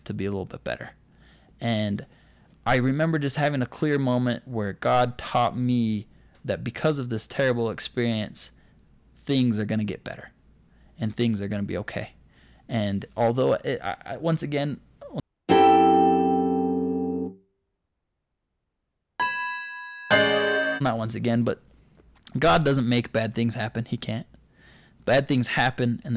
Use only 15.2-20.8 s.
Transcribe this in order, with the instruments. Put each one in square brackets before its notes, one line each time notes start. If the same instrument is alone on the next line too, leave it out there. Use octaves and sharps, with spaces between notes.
[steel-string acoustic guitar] F#2 C4 E4 G4 A4 G5
[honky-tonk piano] B5 [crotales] G#6 E7
[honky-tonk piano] A1 D#5 C7 [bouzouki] G#3 D5 [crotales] G6 A6 F#7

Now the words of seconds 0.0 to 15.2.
to be a little bit better. And I remember just having a clear moment where God taught me that because of this terrible experience, things are going to get better and things are going to be okay. And although, it, I, I, once again, well,